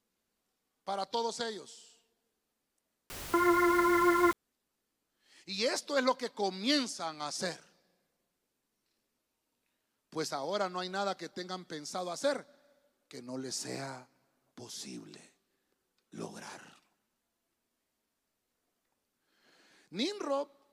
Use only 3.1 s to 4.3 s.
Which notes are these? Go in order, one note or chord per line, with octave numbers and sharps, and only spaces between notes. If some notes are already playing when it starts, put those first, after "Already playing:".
F4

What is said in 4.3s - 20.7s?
Y esto es lo que comienzan a hacer. Pues ahora no hay nada que tengan pensado hacer que no les sea posible lograr. Nimrod